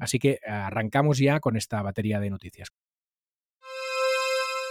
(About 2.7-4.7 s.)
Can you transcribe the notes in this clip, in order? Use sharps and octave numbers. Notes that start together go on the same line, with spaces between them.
C5 E6 D#7